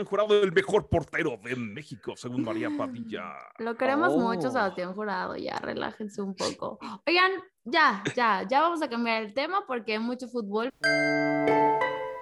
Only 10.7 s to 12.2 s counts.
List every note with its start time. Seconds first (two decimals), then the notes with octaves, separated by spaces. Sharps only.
10.84 D3 E5 G6 C7
11.47 A4 A5
11.81 C5 B5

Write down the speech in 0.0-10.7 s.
Jurado, el mejor portero de México, según María Padilla. Lo queremos mucho, oh. Sebastián Jurado, ya, relájense un poco. Oigan, ya, ya, ya vamos a cambiar el tema porque mucho fútbol